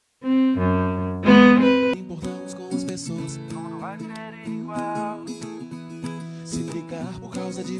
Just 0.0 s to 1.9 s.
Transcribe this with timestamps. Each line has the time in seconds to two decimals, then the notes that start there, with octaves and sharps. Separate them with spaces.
0.23 C4
0.58 F#2
1.23 G#3 B3
1.60 C4 B4